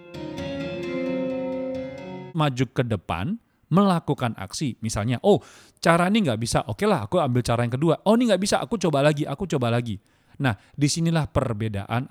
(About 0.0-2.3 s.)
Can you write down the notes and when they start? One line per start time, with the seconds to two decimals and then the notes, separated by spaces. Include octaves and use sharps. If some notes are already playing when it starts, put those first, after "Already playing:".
Already playing: F3
0.14 C#3 D#4
0.37 C#3 C#4
0.60 F3 A#3
0.83 C#3 C4
1.06 F#3
1.30 F#3
1.52 C#3
1.75 C#3
1.98 F#3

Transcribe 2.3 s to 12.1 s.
maju ke depan, melakukan aksi. Misalnya, oh cara ini nggak bisa, oke lah aku ambil cara yang kedua. Oh ini nggak bisa, aku coba lagi, aku coba lagi. Nah, di sinilah perbedaan